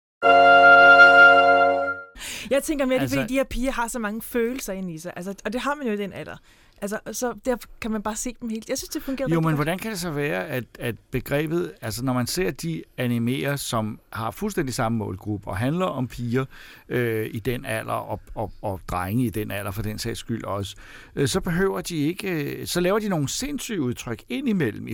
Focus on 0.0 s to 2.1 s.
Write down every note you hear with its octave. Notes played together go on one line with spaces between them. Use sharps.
F#2 F5 F6